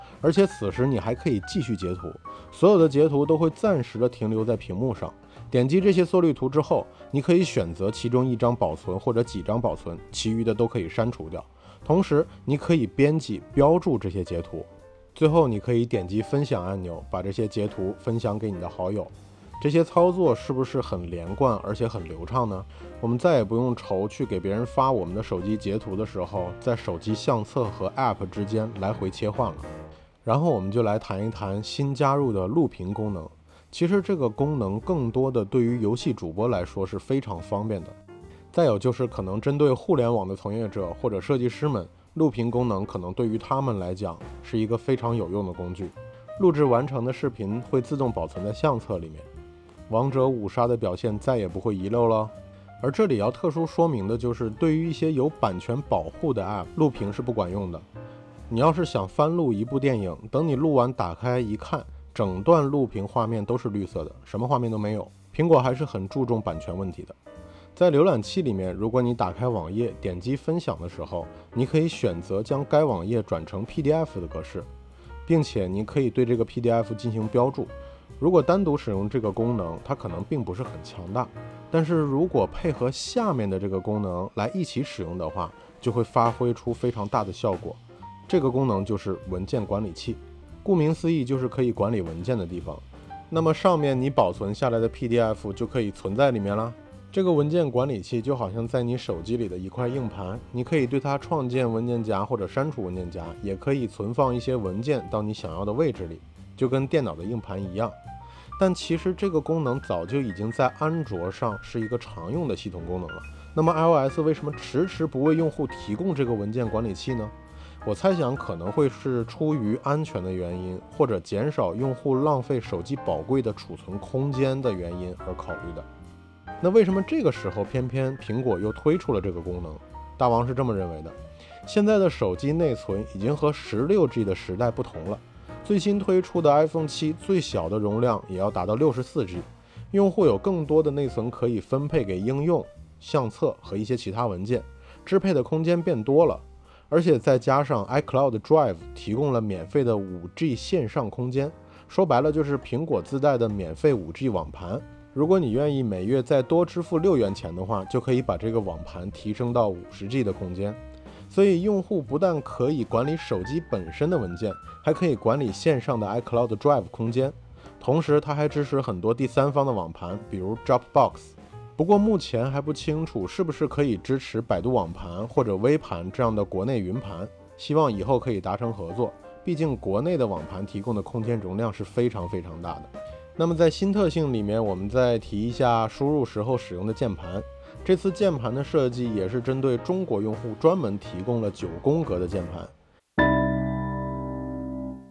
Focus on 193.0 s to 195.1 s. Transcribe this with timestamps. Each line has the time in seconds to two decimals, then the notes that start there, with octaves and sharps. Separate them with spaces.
193.18 C2 D#4 D5 E5 B5 A6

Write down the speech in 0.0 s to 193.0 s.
而且此时你还可以继续截图，所有的截图都会暂时的停留在屏幕上。点击这些缩略图之后，你可以选择其中一张保存或者几张保存，其余的都可以删除掉。同时，你可以编辑标注这些截图。最后，你可以点击分享按钮，把这些截图分享给你的好友。这些操作是不是很连贯，而且很流畅呢？我们再也不用愁去给别人发我们的手机截图的时候，在手机相册和 App 之间来回切换了。然后，我们就来谈一谈新加入的录屏功能。其实，这个功能更多的对于游戏主播来说是非常方便的。再有就是，可能针对互联网的从业者或者设计师们。录屏功能可能对于他们来讲是一个非常有用的工具，录制完成的视频会自动保存在相册里面，王者五杀的表现再也不会遗漏了。而这里要特殊说明的就是，对于一些有版权保护的 App，录屏是不管用的。你要是想翻录一部电影，等你录完打开一看，整段录屏画面都是绿色的，什么画面都没有。苹果还是很注重版权问题的。在浏览器里面，如果你打开网页，点击分享的时候，你可以选择将该网页转成 PDF 的格式，并且你可以对这个 PDF 进行标注。如果单独使用这个功能，它可能并不是很强大，但是如果配合下面的这个功能来一起使用的话，就会发挥出非常大的效果。这个功能就是文件管理器，顾名思义就是可以管理文件的地方。那么上面你保存下来的 PDF 就可以存在里面了。这个文件管理器就好像在你手机里的一块硬盘，你可以对它创建文件夹或者删除文件夹，也可以存放一些文件到你想要的位置里，就跟电脑的硬盘一样。但其实这个功能早就已经在安卓上是一个常用的系统功能了。那么 iOS 为什么迟迟不为用户提供这个文件管理器呢？我猜想可能会是出于安全的原因，或者减少用户浪费手机宝贵的储存空间的原因而考虑的。那为什么这个时候偏偏苹果又推出了这个功能？大王是这么认为的：现在的手机内存已经和十六 G 的时代不同了。最新推出的 iPhone 七最小的容量也要达到六十四 G，用户有更多的内存可以分配给应用、相册和一些其他文件，支配的空间变多了。而且再加上 iCloud Drive 提供了免费的五 G 线上空间，说白了就是苹果自带的免费五 G 网盘。如果你愿意每月再多支付六元钱的话，就可以把这个网盘提升到五十 G 的空间。所以用户不但可以管理手机本身的文件，还可以管理线上的 iCloud Drive 空间。同时，它还支持很多第三方的网盘，比如 Dropbox。不过目前还不清楚是不是可以支持百度网盘或者微盘这样的国内云盘。希望以后可以达成合作，毕竟国内的网盘提供的空间容量是非常非常大的。那么在新特性里面，我们再提一下输入时候使用的键盘。这次键盘的设计也是针对中国用户专门提供了九宫格的键盘，